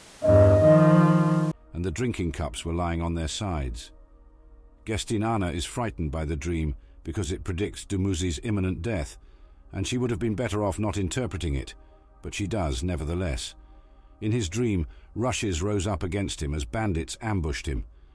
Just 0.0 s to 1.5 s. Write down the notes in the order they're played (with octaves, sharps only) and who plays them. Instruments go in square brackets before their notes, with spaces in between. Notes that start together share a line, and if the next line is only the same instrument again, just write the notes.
[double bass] E2 G2 [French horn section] D#5
[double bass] D#3 F3